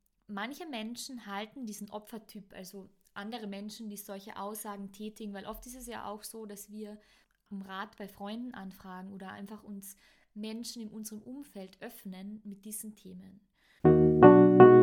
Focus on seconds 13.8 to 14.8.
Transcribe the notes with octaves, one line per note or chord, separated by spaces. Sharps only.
D#2 D#3 A#3 D#4 F#4
B2 F#3 D4 F#4
B2 G#3 D#4 F#4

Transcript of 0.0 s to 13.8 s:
manche Menschen halten diesen Opfertyp, also andere Menschen, die solche Aussagen tätigen, weil oft ist es ja auch so, dass wir um Rat bei Freunden anfragen oder einfach uns Menschen in unserem Umfeld öffnen mit diesen Themen.